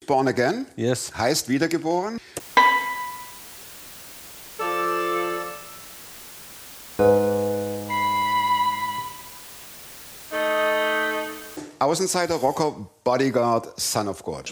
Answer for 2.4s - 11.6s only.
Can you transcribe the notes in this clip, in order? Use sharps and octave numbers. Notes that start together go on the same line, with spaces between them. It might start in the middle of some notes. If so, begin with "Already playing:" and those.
B5
F3 A4 D5 E6
G#2 B4
B5 C7
A3 D#4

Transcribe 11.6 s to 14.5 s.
Außenseiter, Rocker, Bodyguard, Son of God.